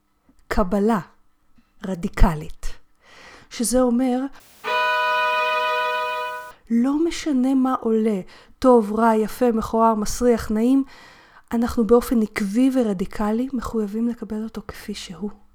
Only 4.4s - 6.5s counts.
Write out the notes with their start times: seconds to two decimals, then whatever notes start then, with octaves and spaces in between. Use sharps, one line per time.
4.64 B4 D#5